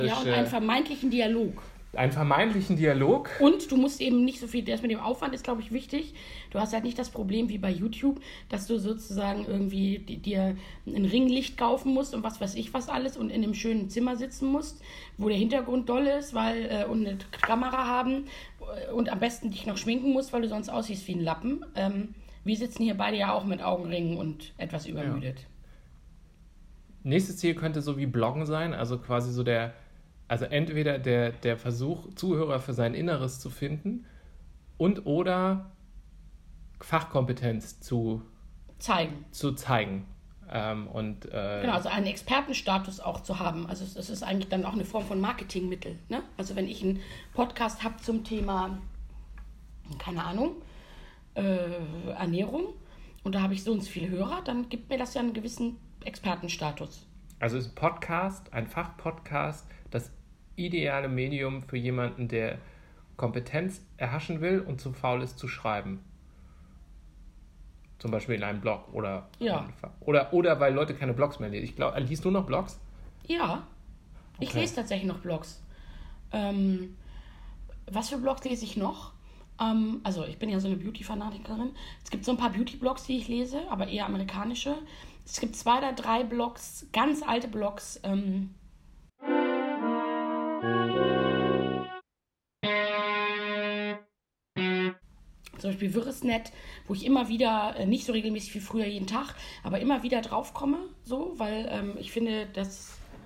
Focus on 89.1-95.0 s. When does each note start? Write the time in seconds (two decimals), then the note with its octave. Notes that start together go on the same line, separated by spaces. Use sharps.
89.26 C4 D4 F4 B4
89.80 A#3 D#4 B5
90.62 A#2 F#4 G5 C#6 G#6
90.94 C2 F4 C5
92.64 G#3
94.58 F#3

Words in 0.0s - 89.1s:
Ein, ja, und einen vermeintlichen Dialog einen vermeintlichen Dialog. Und du musst eben nicht so viel, das mit dem Aufwand ist, glaube ich, wichtig. Du hast halt nicht das Problem wie bei YouTube, dass du sozusagen irgendwie dir ein Ringlicht kaufen musst und was weiß ich was alles und in einem schönen Zimmer sitzen musst, wo der Hintergrund doll ist, weil äh, und eine Kamera haben äh, und am besten dich noch schminken musst, weil du sonst aussiehst wie ein Lappen. Ähm, wir sitzen hier beide ja auch mit Augenringen und etwas übermüdet. Ja. Nächstes Ziel könnte so wie Bloggen sein, also quasi so der also entweder der, der Versuch, Zuhörer für sein Inneres zu finden und oder Fachkompetenz zu zeigen. Zu zeigen. Ähm, und, äh, genau, also einen Expertenstatus auch zu haben. Also es, es ist eigentlich dann auch eine Form von Marketingmittel. Ne? Also wenn ich einen Podcast habe zum Thema, keine Ahnung, äh, Ernährung und da habe ich so und so viele Hörer, dann gibt mir das ja einen gewissen Expertenstatus. Also ist ein Podcast, ein Fachpodcast, ideale Medium für jemanden, der Kompetenz erhaschen will und zu faul ist zu schreiben. Zum Beispiel in einem Blog oder, ja. oder, oder weil Leute keine Blogs mehr lesen. Ich glaube, liest du noch Blogs? Ja, ich okay. lese tatsächlich noch Blogs. Ähm, was für Blogs lese ich noch? Ähm, also ich bin ja so eine Beauty-Fanatikerin. Es gibt so ein paar Beauty-Blogs, die ich lese, aber eher amerikanische. Es gibt zwei oder drei Blogs, ganz alte Blogs, ähm,